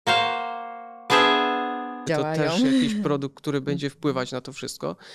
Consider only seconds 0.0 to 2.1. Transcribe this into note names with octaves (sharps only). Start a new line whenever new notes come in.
A#3 F#4 C5 F5
B3 D4 G#4 C5 E5